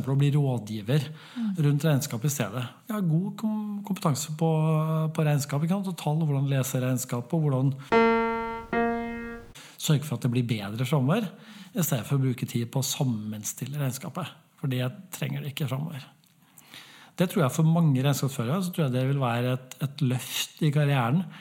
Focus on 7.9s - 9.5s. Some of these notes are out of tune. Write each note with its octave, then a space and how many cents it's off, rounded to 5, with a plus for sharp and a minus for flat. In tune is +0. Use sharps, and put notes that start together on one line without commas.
A#3 -35
A#3 +0